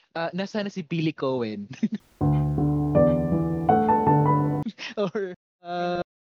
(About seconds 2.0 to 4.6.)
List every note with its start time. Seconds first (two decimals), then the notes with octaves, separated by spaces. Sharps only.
2.21 D2
2.58 D3
2.95 E2 D5
3.32 E3
3.69 A3 F#5
3.88 A5
4.06 D3 A5
4.26 B5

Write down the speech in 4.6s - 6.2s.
Or, uh,